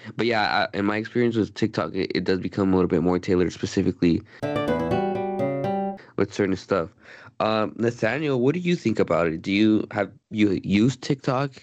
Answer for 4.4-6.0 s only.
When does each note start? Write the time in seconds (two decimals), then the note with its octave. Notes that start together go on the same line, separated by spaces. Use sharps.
4.43 D3 E5
4.56 D5
4.68 E2 B4
4.79 E4
4.91 G3 F#4
5.15 G3
5.39 C#3
5.64 G3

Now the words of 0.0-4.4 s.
but yeah, I, in my experience with TikTok, it, it does become a little bit more tailored, specifically